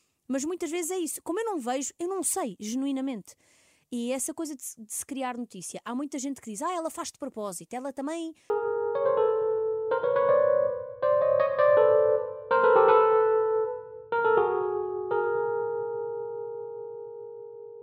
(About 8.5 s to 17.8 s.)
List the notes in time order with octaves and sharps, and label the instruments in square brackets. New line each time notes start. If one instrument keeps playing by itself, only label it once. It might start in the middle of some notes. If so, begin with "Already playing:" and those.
Already playing: [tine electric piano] G#4 A#4
C#5
C5
A4 B4
A#4 C5
B4 C#5
B4 C#5
C5 D5
C5 D5
C#5 D#5
C#5 D#5
C5 D5
A4 B4
A#4 C5
A4 B4
G4 A4
A4 B4
A#4
A4
F#4 G#4
G#4 A#4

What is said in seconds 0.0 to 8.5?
Mas muitas vezes é isso. Como eu não vejo, eu não sei, genuinamente. E essa coisa de, se- de se criar notícia. Há muita gente que diz, ah, ela faz de propósito, ela também